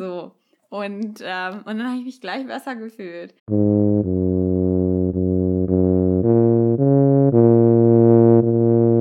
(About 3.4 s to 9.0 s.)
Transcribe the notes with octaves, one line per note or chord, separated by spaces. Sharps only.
G#2
F#2
F#2
F#2
A#2
C#3
A#2
A#2